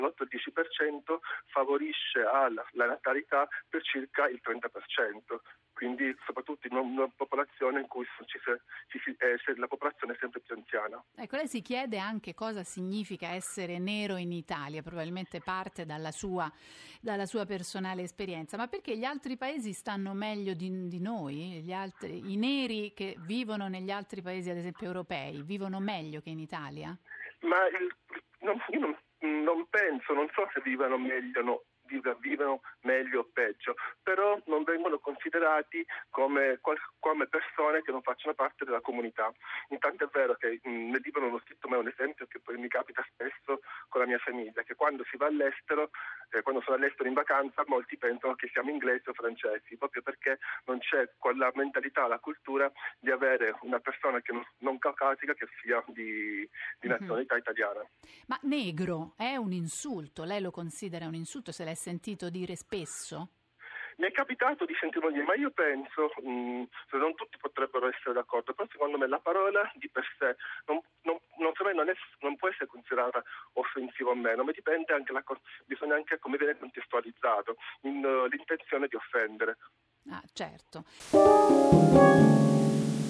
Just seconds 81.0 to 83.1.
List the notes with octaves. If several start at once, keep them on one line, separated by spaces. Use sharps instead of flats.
D#4 G4 D5
G#4
C#4 D#4 F4
D#3 E3 G3 F4
C4 C#4 G4 C#5
D3 A3